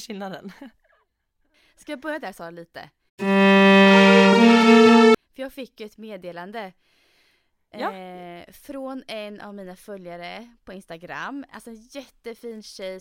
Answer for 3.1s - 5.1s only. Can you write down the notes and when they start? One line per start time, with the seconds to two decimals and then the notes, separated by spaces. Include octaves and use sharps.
3.24 G3
3.81 A#4
4.36 A#3 A4
4.65 A#3 A4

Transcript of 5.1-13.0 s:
För jag fick ju ett meddelande Ja. eh, från en av mina följare på Instagram. Alltså en jättefin tjej